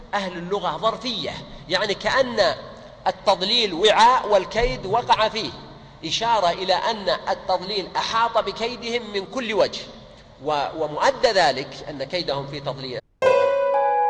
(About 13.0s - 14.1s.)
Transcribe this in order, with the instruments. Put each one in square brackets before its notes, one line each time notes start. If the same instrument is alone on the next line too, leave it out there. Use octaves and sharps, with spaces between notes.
[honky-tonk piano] C5
[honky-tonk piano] B4 [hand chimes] C#5
[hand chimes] G#5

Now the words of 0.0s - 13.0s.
أهل اللغة ظرفية يعني كأن التضليل وعاء والكيد وقع فيه. إشارة إلى أن التضليل أحاط بكيدهم من كل وجه. ومؤدى ذلك أن كيدهم في تضليل.